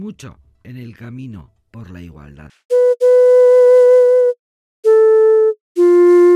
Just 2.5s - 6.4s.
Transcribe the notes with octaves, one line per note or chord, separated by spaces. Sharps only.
B4
B4
A4
F4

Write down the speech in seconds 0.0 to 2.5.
mucho en el camino por la igualdad